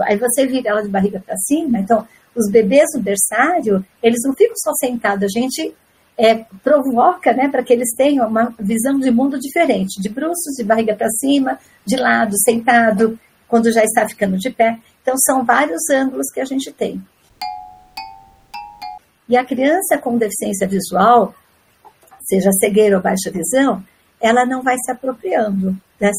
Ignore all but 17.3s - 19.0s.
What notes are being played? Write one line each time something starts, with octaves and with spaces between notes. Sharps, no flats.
F#5 G#5
G5 A5
G#5 A#5
F#5 G#5